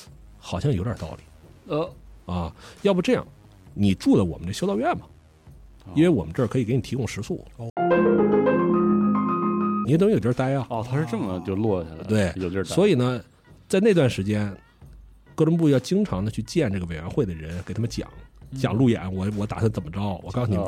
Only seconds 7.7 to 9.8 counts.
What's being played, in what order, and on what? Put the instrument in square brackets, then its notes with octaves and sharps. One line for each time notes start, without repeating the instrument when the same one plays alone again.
[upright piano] F3 F5
C5
G#2
A#4
G#1 G#4
C4 G#4
C5
F3
C6
G#2
D#6
G#1
D#6
C4
C6
F3 D#6
G#2 C6
D#6